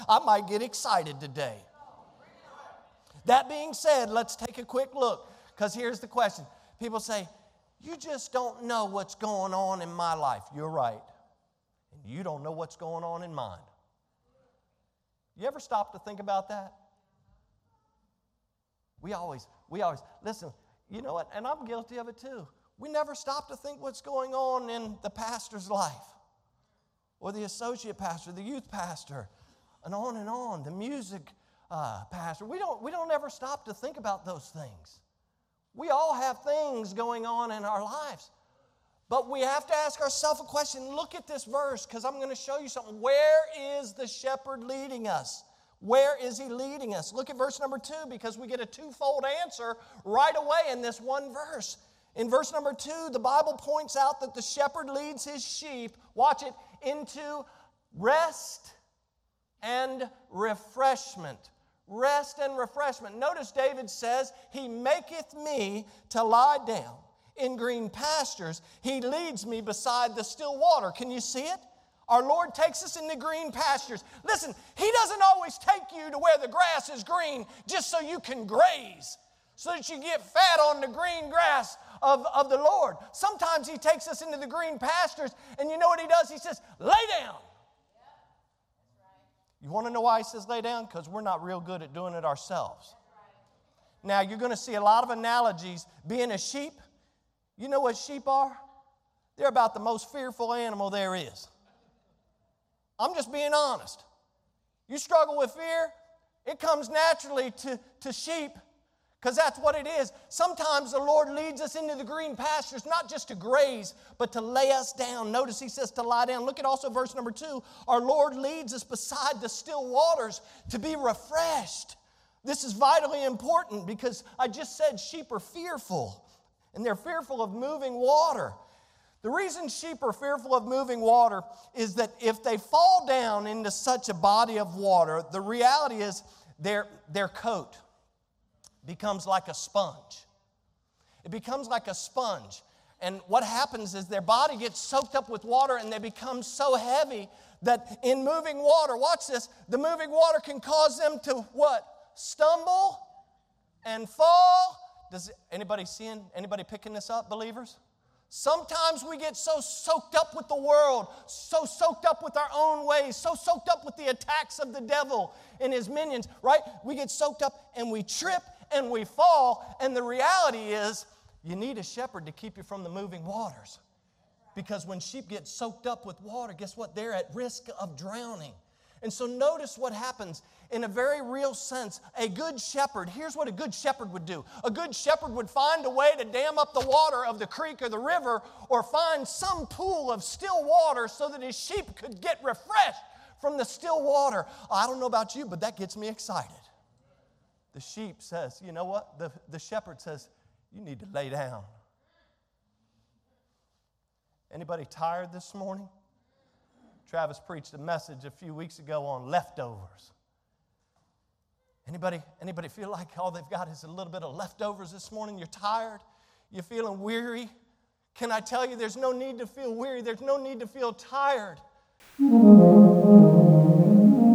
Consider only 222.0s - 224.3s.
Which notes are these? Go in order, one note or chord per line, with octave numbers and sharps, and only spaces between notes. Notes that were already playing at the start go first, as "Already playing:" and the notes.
C#4
A#3
G#3
F3
G#3
F3
F3
G#3
D#3
F3
D#3
F3
F3
G#3
G#3
C#4
A#3